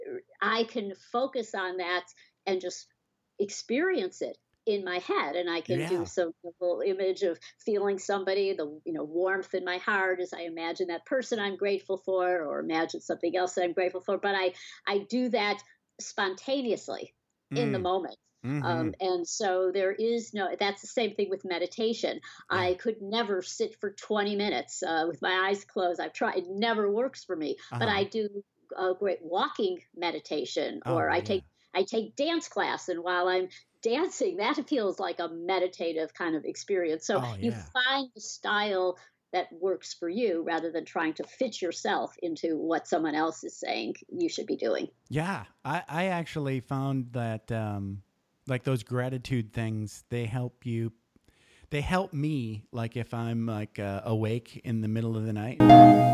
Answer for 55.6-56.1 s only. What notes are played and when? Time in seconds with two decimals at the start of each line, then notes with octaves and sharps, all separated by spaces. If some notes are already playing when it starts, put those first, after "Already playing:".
Already playing: B2 G#3 D#4
55.69 F5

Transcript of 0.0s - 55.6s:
I can focus on that and just experience it in my head and I can Yeah. do some little image of feeling somebody, the you know warmth in my heart as I imagine that person I'm grateful for or imagine something else that I'm grateful for. But I I do that spontaneously in the Mm. moment. Mhm. Um, and so there is no, that's the same thing with meditation. I could never sit for 20 minutes uh, with my eyes closed. I've tried, it never works for me. But Uh-huh. I do a great walking meditation, Oh, or I yeah. take I take dance class, and while I'm dancing that feels like a meditative kind of experience. So Oh, you find the style that works for you rather than trying to fit yourself into what someone else is saying you should be doing. Yeah, I, I actually found that um, like those gratitude things, they help you. They help me, like if I'm like uh, awake in the middle of the night